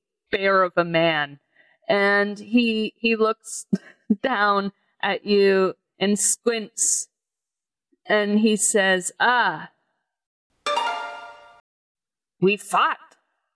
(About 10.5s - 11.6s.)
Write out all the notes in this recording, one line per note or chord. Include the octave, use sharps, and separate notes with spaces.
D5
A#5
F5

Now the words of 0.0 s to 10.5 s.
bear of a man. And he he looks down at you and squints and he says ah